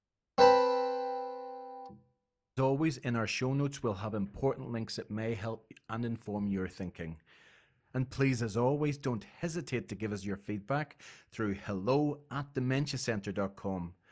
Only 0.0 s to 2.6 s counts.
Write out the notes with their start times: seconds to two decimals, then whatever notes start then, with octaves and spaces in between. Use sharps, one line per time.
0.38 C4 B4 G5 A5 B5